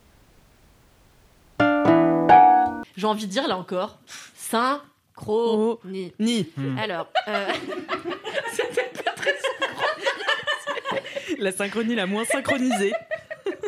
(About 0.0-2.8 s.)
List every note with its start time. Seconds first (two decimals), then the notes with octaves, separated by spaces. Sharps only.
1.60 D4 D5 F5
1.85 E3 B3
2.29 A#3 F#5 G#5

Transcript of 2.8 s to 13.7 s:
J'ai envie de dire, là encore, synchronie. Ni. Alors, euh, La synchronie la moins synchronisée.